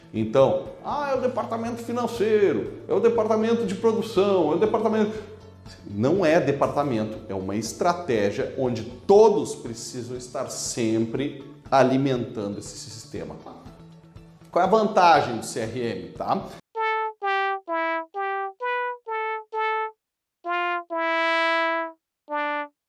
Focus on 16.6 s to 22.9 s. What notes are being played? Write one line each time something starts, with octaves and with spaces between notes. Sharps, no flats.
A4
G4
E4
G4
B4
A4
A4
F4
E4
D4